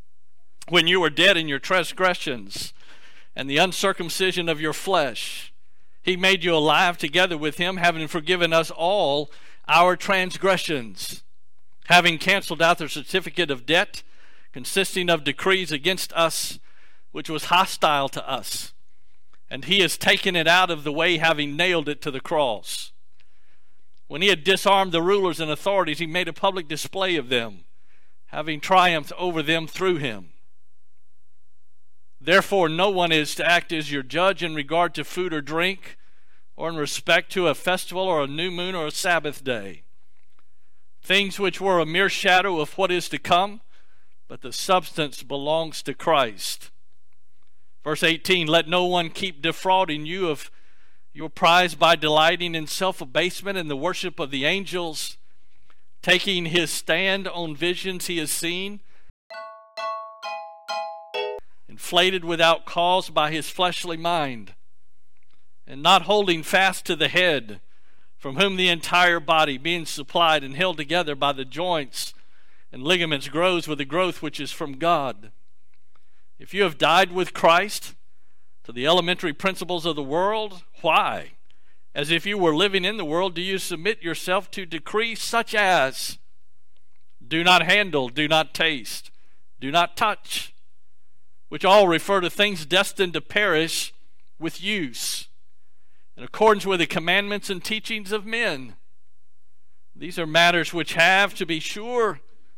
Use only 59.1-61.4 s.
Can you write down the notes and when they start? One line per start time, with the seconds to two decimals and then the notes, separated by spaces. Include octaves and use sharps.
59.30 E5 A5 C#6 F#6
59.77 E5 A5 C#6 F#6
60.23 E5 G#5 C6 F6
60.68 E5 G#5 C6 F6
61.14 G#4 B4 D#5 F#5 A5